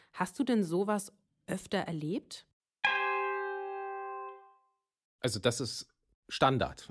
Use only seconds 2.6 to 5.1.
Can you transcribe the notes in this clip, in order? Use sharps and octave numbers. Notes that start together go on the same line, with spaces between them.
G4 C5 G#5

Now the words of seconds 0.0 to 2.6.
Hast du denn sowas öfter erlebt?